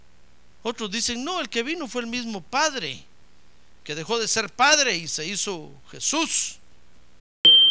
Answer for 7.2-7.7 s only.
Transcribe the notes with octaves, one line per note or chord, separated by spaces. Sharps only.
G7